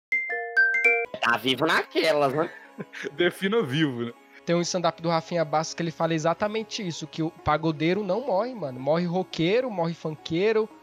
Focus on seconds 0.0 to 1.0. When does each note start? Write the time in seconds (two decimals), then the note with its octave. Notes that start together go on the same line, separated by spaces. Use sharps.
0.12 C7
0.29 A#4 F5 A6
0.57 G6
0.74 C7
0.84 A#4 F5 D7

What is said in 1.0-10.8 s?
Tá vivo naquelas, né? Defina vivo, né? Tem um stand-up do Rafinha Bastos que ele fala exatamente isso, que o pagodeiro não morre, mano. Morre roqueiro, morre funkeiro.